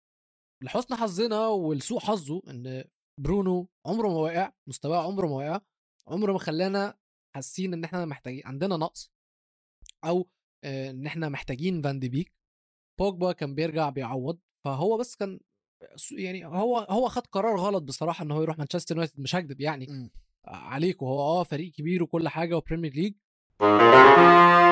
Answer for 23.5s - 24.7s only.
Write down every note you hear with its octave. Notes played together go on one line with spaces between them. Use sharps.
G#2
A#2
C3
C#3
F3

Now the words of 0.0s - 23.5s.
لحسن حظنا ولسوء حظه إن برونو عمره ما وقع مستواه عمره ما وقع عمره ما خلانا حاسين إن إحنا محتاجين عندنا نقص أو آه، إن إحنا محتاجين فان دي بيك. بوجبا كان بيرجع بيعوض فهو بس كان يعني هو هو خد قرار غلط بصراحة إن هو يروح مانشستر يونايتد مش هكدب يعني. مم. عليك وهو آه فريق كبير وكل حاجة وبريمير ليج